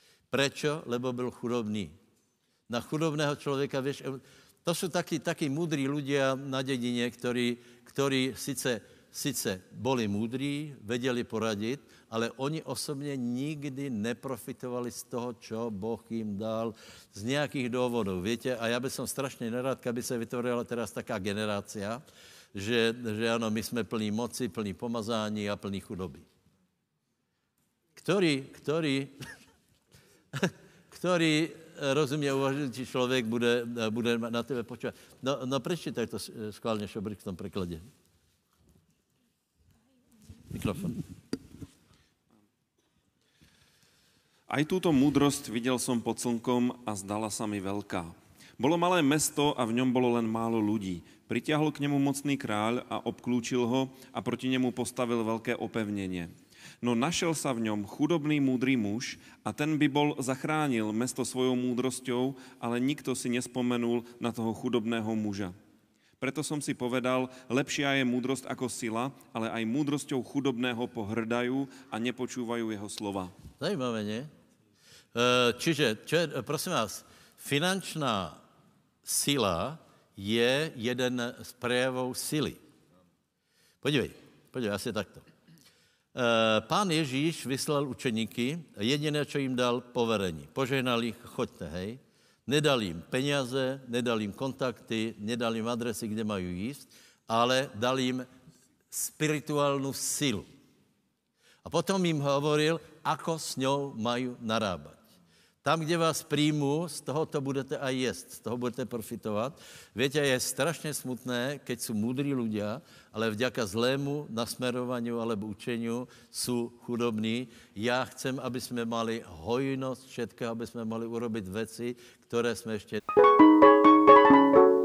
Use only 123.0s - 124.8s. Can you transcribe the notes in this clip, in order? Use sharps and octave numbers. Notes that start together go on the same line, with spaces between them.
D#6
G#4 B4
C#6
D#4 B5
G#4 C#5 B5
D#4 C#6
G#4 C#5 C#6
B5
A5
C#4 B5
F#4 A4 C#5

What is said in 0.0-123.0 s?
Prečo? Lebo byl chudobný. Na chudobného člověka, víš, to jsou taky, taky mudrí ľudia na dedině, ktorí, ktorí sice, sice boli mudrí, vedeli poradit, ale oni osobně nikdy neprofitovali z toho, čo Boh jim dal z nějakých důvodů. Víte, a já bych strašně nerad, aby se vytvorila teraz taká generácia, že, že ano, my jsme plní moci, plní pomazání a plní chudoby. Který, který který eh, rozumně uvažující člověk bude, eh, bude na tebe počítat. No, no prečítaj to schválně šobrik v tom překladě. Mikrofon. Aj túto múdrosť videl som pod slnkom a zdala sa mi veľká. Bolo malé mesto a v ňom bolo len málo ľudí. Pritiahol k nemu mocný kráľ a obklúčil ho a proti nemu postavil veľké opevnenie. No našel sa v ňom chudobný múdrý muž a ten by bol zachránil mesto svojou múdrosťou, ale nikto si nespomenul na toho chudobného muža. Preto som si povedal, lepšia je múdrosť ako sila, ale aj múdrosťou chudobného pohrdajú a nepočúvajú jeho slova. Zajímavé, ne? E, čiže, je, prosím vás, finančná sila je jeden z prejavov sily. Podívej, podívej, asi takto. Eh, pán Ježíš vyslal učeníky jediné, co jim dal, poverení. Požehnal jich, choďte, hej. Nedal jim peněze, nedal jim kontakty, nedal jim adresy, kde mají jíst, ale dal jim spirituálnu silu. A potom jim hovoril, ako s ňou mají narábať. Tam, kde vás príjmu, z toho to budete aj jíst, z toho budete profitovat. Víte, je strašně smutné, keď jsou mudrí ľudia, ale vďaka zlému nasmerovaniu alebo učeniu jsou chudobní. Já chcem, aby jsme mali hojnost všetkého, aby jsme mali urobit věci, které jsme ještě